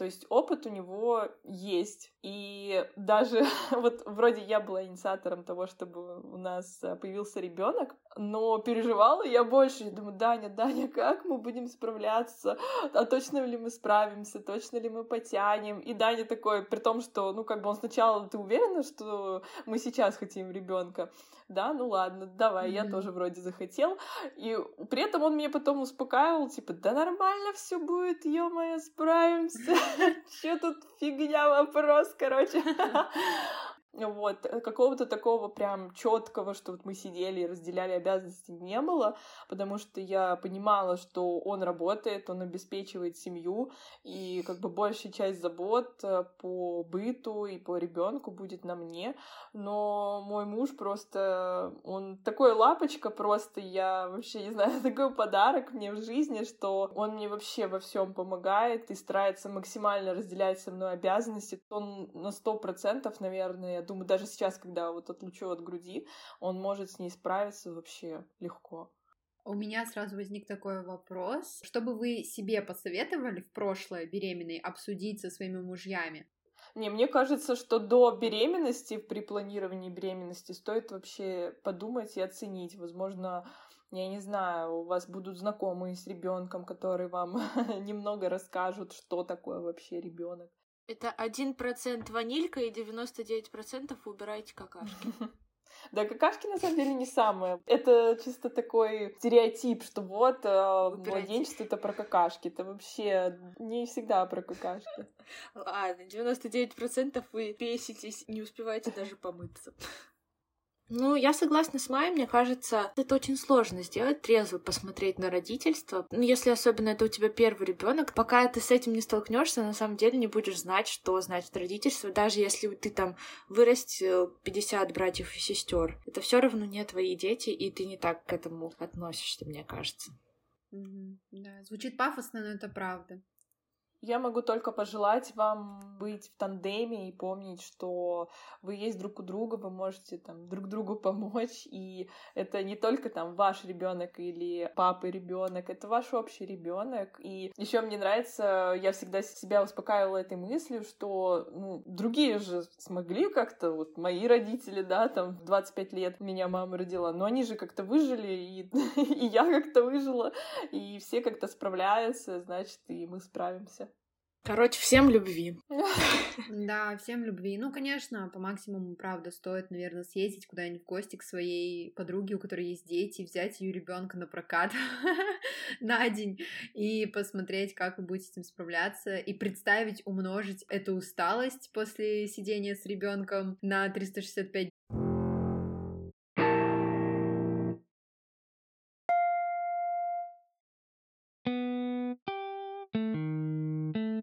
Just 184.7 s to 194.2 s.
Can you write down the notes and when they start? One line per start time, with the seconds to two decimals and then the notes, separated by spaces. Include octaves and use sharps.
184.92 F1
186.38 F2 A#2 E4 G4 A#4 A5
189.09 F5
191.47 B3
192.28 G4
192.95 A3
193.14 D#3
193.95 A3